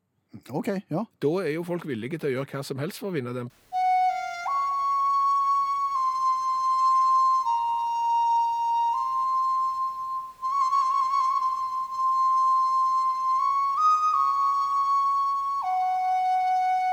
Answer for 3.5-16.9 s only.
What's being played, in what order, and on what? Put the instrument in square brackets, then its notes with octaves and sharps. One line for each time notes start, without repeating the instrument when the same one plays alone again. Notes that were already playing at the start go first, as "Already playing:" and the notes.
[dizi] F#5
F5
C#6
C6
A#5
C6
C6
C#6
C6
C#6
C6
C#6
C6
C#6
C6
C#6
C6
C6
C#6
D#6
C#6
F#5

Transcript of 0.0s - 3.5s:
OK, ja. Da er jo folk villige til å gjøre hva som helst for å vinne den